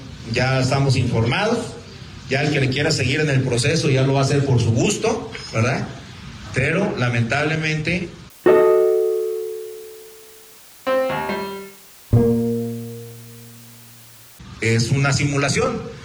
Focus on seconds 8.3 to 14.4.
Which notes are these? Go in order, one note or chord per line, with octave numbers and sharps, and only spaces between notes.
F#4 A4 D#5
C4
D#2
G3
A#2 A#3